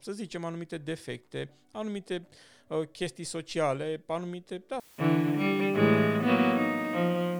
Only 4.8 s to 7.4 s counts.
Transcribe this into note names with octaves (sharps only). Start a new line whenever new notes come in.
D3 E3
G3
A2 E3 G#3
F#3 A#3 B3
D#4
F3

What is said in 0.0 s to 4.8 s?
să zicem anumite defecte, anumite uh, chestii sociale, anumite, da,